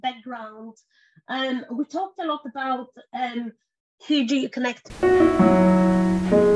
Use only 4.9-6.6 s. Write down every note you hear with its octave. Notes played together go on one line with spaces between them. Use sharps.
F#4
E4
F#3
G#3